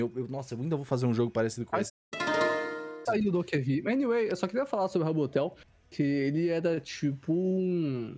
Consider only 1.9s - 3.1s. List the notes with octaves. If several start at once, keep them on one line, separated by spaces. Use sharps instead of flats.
E5
F4
D#4
A#4
F4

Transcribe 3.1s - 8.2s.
Vai sair do QV. Anyway, eu só queria falar sobre Rabo Hotel, que ele era tipo um...